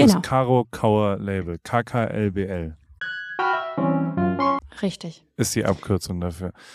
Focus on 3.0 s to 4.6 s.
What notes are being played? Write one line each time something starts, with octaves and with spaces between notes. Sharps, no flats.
F#6 G#6
F#4 G5 B5 F6
E5
E3 G3 C4 C#4
F#2 F4
C#4 C6 C#6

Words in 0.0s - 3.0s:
Genau, Das Caro Kauer Label. KKLBL